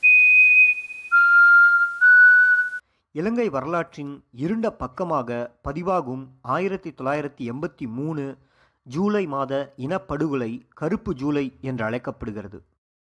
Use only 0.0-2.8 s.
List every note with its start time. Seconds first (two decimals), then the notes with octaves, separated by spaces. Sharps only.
0.03 D#7
1.12 F6
2.01 F#6